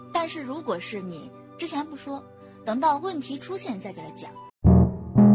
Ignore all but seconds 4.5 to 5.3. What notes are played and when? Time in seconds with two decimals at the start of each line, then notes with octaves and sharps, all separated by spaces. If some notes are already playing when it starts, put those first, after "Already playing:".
4.64 E2 B2 F#3
5.15 B2 G#3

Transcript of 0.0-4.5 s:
但是如果是你，之前不说，等到问题出现再给他讲，